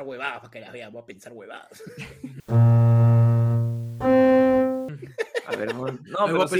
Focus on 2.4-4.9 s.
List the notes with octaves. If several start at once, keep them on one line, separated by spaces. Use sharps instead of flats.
A#2
C4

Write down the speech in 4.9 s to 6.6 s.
A ver, no, no, pero sí,